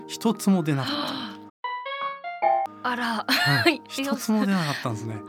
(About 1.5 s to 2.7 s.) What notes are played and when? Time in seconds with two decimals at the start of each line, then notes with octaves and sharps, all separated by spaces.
1.64 B5
1.86 C#5
2.01 C#6
2.24 F5
2.42 F4 E5 G5 G#5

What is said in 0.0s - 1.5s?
一つも出なかっは